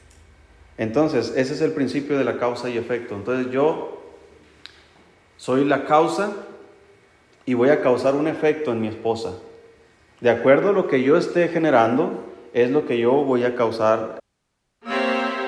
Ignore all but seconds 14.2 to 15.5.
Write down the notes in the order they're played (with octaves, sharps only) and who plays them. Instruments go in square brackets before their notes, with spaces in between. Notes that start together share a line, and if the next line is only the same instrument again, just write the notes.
[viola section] A#3 C4 G4 C5 C#5 E5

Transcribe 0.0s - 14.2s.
Entonces, ese es el principio de la causa y efecto. Entonces yo soy la causa y voy a causar un efecto en mi esposa. De acuerdo a lo que yo esté generando, es lo que yo voy a causar